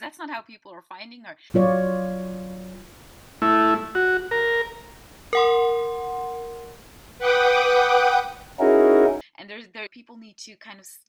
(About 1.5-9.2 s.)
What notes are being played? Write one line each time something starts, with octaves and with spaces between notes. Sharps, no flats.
F#3 F4 C#5 D5
A3 E4
F#4
A#4
A#4 F#5 C6
B4 F#5 G5 D6 D#6
C#4 D#4 E4 F#4 G#4 A#4